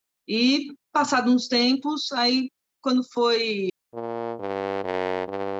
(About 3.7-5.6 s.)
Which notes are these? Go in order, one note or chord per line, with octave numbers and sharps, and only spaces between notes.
A#2
G2
F#2
G2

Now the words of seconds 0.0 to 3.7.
E, passado uns tempos, aí, quando foi.